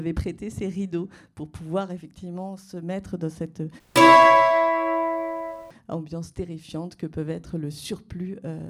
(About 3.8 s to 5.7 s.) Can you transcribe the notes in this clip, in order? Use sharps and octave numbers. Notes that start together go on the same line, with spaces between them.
E4 C#5